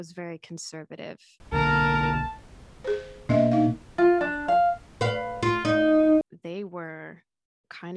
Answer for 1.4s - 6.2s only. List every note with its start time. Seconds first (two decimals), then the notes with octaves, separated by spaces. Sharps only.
1.53 B1 D3 A#3 A#4 A5
2.84 G#4 C5
3.29 B2 A#3 D4 D#5 E5
3.52 D#4 F5
3.98 F4
4.21 D4
4.48 F5
5.01 B4 F5
5.43 F4
5.65 D#4